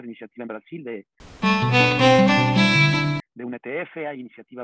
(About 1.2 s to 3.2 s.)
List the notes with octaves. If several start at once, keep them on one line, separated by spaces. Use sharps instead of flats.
G3 A3
B2
B3
D4
B2 C4
G3
D4
B2
G3 E4
D3
D4